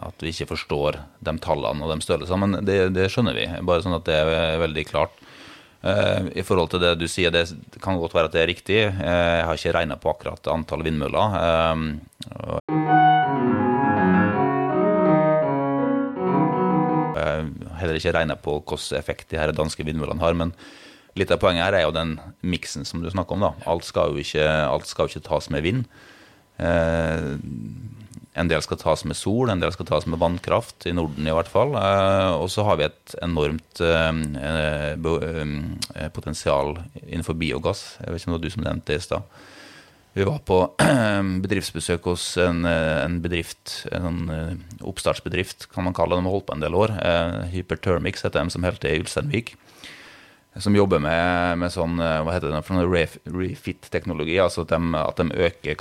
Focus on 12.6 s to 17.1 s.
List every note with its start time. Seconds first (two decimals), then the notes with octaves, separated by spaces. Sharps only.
12.69 D#3
12.86 D#3 F#5
13.23 C#3
13.35 B2
13.47 G#2
13.59 B2 G#5
13.71 C#3
13.83 G#2
13.97 F#2
14.14 G#2
14.32 C#3 F#4
14.69 F#3 D#4
14.81 G#3
14.93 F#3
15.05 D#3
15.42 C#3 C#4
15.78 B3
16.15 F#3 B3
16.27 C#3
16.34 D#3
16.52 F#3
16.70 D#3
16.89 D#3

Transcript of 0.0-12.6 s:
at vi ikke forstår de tallene og de størrelsene, men det, det, skjønner vi. Bare sånn at det er veldig klart. Uh, I forhold til det du sier, det kan godt være at det er riktig. Uh, jeg har ikke regna på akkurat antall vindmøller. Og